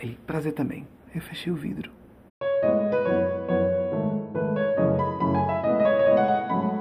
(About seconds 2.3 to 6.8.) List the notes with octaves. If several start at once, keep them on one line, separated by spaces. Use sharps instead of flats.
C#5
A2 G#3 B3 D#5
B4
F#2 E3 B3 C#5
F#2 E3 B3 C#5
G#2 D#3 A3
G#2 D#3 A3 B4
C#5
F#2 C#3 E3 A3 C#4 D#5
B5
F#2 C#3 E3 A3 C#4 B5
G#5
E5
A2 G#3 B3 D#5
D#5
C#5
C#5
A2 G#3 B3 D#5
F#5
F#5
G#2 F#3 A3 C#4 B5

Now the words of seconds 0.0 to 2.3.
Prazer também. Eu fechei o vidro